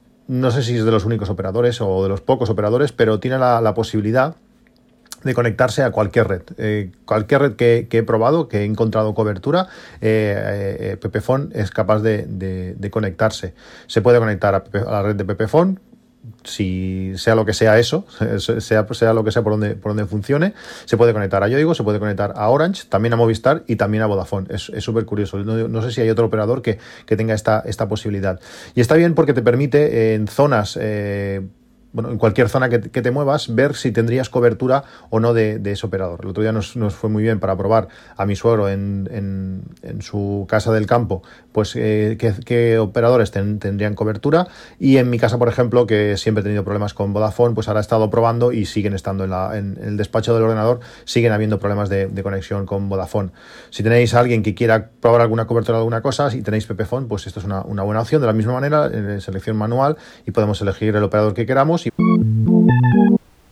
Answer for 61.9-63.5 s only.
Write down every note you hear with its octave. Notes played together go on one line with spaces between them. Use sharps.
F3 A3 C#6
A2
F3 A3
B2 A5
A5
G3 A#3 G#5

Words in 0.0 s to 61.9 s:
no sé si es de los únicos operadores o de los pocos operadores, pero tiene la, posibilidad de conectarse a cualquier red. Eh, cualquier red que, he probado, que he encontrado cobertura, eh, eh es capaz de, conectarse. Se puede conectar a, la red de Pepefon si sea lo que sea eso, sea, lo que sea por donde, por donde funcione, se puede conectar a Yoigo, se puede conectar a Orange, también a Movistar y también a Vodafone. Es súper curioso. No, sé si hay otro operador que, tenga esta, posibilidad. Y está bien porque te permite en zonas eh, bueno, en cualquier zona que, te muevas, ver si tendrías cobertura o no de, ese operador. El otro día nos, fue muy bien para probar a mi suegro en, su casa del campo, pues eh, qué, operadores tendrían cobertura. Y en mi casa, por ejemplo, que siempre he tenido problemas con Vodafone, pues ahora he estado probando y siguen estando en, la, en el despacho del ordenador, siguen habiendo problemas de, conexión con Vodafone. Si tenéis a alguien que quiera probar alguna cobertura de alguna cosa, si tenéis Pepefone, pues esto es una, buena opción. De la misma manera, en selección manual y podemos elegir el operador que queramos y